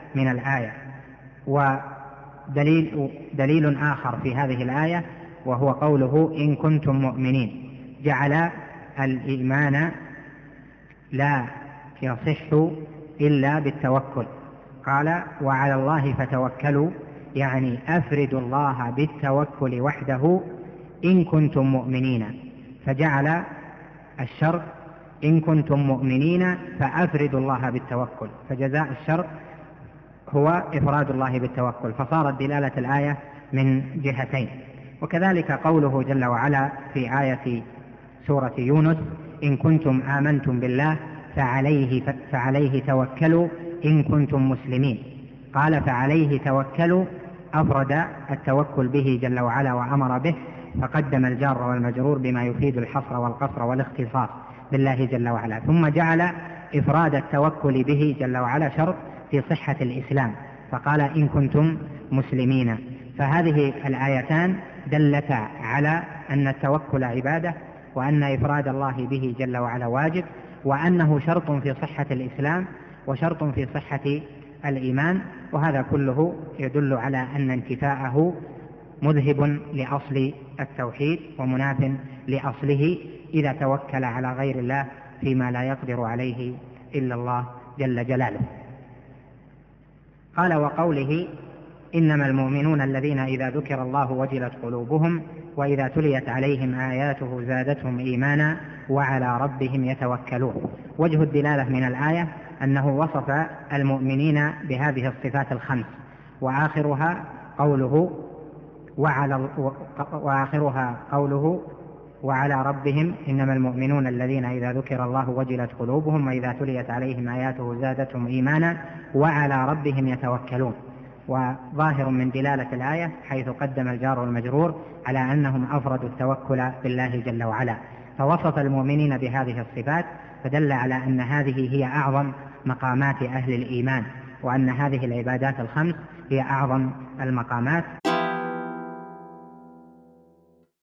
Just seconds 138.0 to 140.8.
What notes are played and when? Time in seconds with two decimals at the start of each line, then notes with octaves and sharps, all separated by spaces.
138.05 E2 F3 B3 E4 G4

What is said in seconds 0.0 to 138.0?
من الآية. ودليل دليل آخر في هذه الآية وهو قوله إن كنتم مؤمنين جعل الإيمان لا يصح إلا بالتوكل. قال وعلى الله فتوكلوا يعني أفردوا الله بالتوكل وحده إن كنتم مؤمنين فجعل الشرط إن كنتم مؤمنين فأفردوا الله بالتوكل. فجزاء الشرط هو إفراد الله بالتوكل. فصارت دلالة الآية من جهتين. وكذلك قوله جل وعلا في آية سورة يونس إن كنتم آمنتم بالله فعليه فعليه توكلوا إن كنتم مسلمين. قال فعليه توكلوا أفرد التوكل به جل وعلا وأمر به فقدم الجار والمجرور بما يفيد الحصر والقصر والاختصاص بالله جل وعلا ثم جعل إفراد التوكل به جل وعلا شرط في صحة الإسلام فقال إن كنتم مسلمين. فهذه الآيتان دلتا على أن التوكل عبادة وأن إفراد الله به جل وعلا واجب وأنه شرط في صحة الإسلام وشرط في صحة الإيمان وهذا كله يدل على أن انتفاءه مذهب لأصل التوحيد ومناف لأصله إذا توكل على غير الله فيما لا يقدر عليه إلا الله جل جلاله. قال وقوله إنما المؤمنون الذين إذا ذكر الله وجلت قلوبهم وإذا تليت عليهم آياته زادتهم إيمانا وعلى ربهم يتوكلون. وجه الدلالة من الآية أنه وصف المؤمنين بهذه الصفات الخمس وآخرها قوله وعلى وآخرها قوله وعلى ربهم إنما المؤمنون الذين إذا ذكر الله وجلت قلوبهم وإذا تليت عليهم آياته زادتهم إيمانا وعلى ربهم يتوكلون. وظاهر من دلالة الآية حيث قدم الجار والمجرور على أنهم أفردوا التوكل بالله جل وعلا. فوصف المؤمنين بهذه الصفات فدل على أن هذه هي أعظم مقامات أهل الإيمان وأن هذه العبادات الخمس هي أعظم المقامات